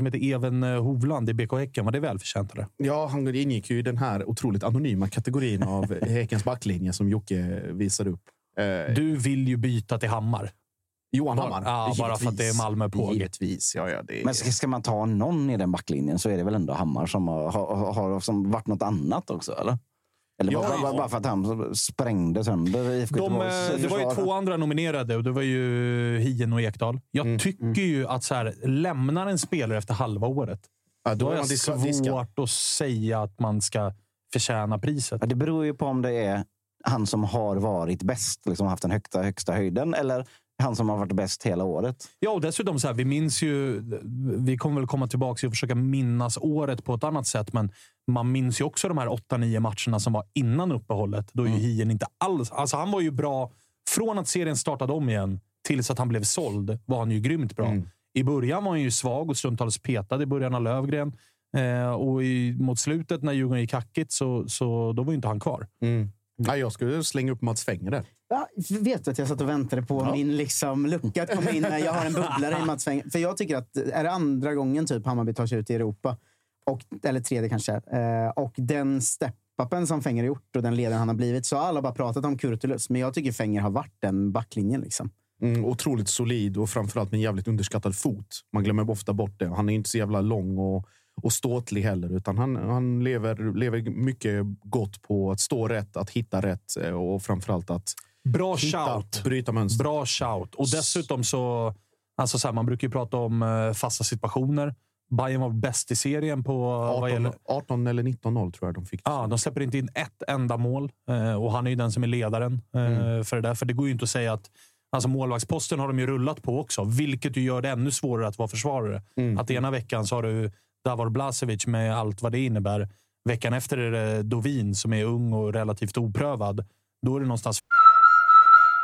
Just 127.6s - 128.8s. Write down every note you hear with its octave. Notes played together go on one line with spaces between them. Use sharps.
F6
E6
F6
E6
F6